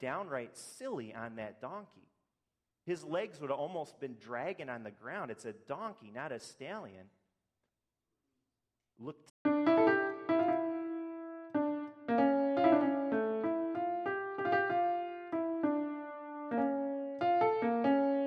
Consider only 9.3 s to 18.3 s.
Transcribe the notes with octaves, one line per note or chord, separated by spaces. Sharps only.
D4
E4
A4
G4
E4
F4
E4
D4
A#3
C#4
F4
E4
D4
C#4
A3
E4
F4
G4
G4
F4
G4
F4
E4
D4
A#3
C#4
F4
A4
A#3
C#4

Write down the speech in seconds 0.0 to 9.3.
downright silly on that donkey. His legs would have almost been dragging on the ground. It's a donkey, not a stallion. Looked